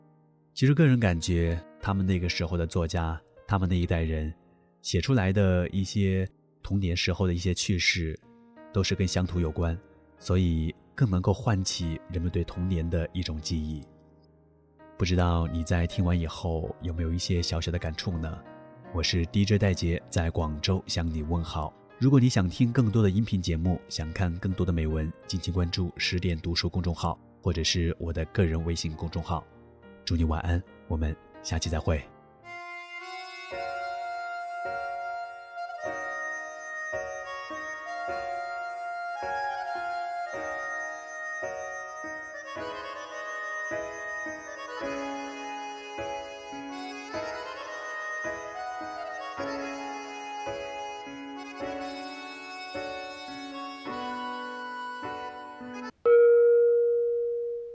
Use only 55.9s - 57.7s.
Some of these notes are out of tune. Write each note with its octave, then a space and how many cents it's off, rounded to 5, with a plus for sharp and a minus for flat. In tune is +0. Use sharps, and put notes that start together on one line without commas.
A#4 +25